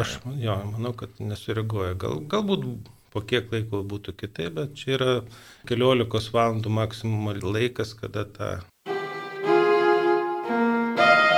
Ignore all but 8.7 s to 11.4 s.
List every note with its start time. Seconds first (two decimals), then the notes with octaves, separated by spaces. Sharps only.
8.86 G4
9.44 F4 G#4
10.44 A#3
10.97 D#5 F5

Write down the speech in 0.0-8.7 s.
Aš jo, manau, kad nesureaguoja. Gal, galbūt po kiek laiko būtų kitaip, bet čia yra keliolikos valandų maksimum laikas, kada tą